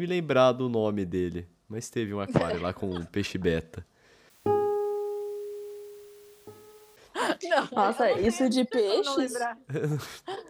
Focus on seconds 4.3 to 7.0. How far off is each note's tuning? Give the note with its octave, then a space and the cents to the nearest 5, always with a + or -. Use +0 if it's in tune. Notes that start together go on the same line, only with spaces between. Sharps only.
G#4 -15
G#4 +40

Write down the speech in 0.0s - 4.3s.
me lembrar do nome dele. Mas teve um aquário lá com um peixe beta.